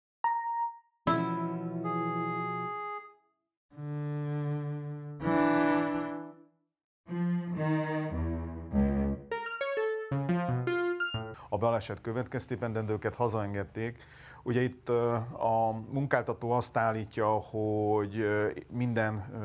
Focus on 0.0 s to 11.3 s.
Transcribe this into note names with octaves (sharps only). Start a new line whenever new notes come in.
A#5
B2 E3 F3 C#4 E4
G#4
D3
E3 D4
F3
D#3
E2
C#2
A#4
F6
C#5
A4
C#3
F3
B2
F4
F6
A2